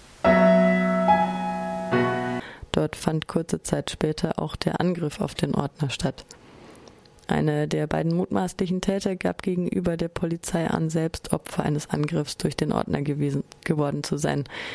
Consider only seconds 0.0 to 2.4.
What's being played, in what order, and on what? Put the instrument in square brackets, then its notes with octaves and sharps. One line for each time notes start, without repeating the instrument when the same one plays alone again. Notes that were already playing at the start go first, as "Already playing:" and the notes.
[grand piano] F#3 B3 F#4 [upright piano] E5
[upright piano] G#5
[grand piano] B2 B3 F#4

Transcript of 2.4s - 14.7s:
Dort fand kurze Zeit später auch der Angriff auf den Ordner statt. Einer der beiden mutmaßlichen Täter gab gegenüber der Polizei an, selbst Opfer eines Angriffs durch den Ordner gewesen, geworden zu sein.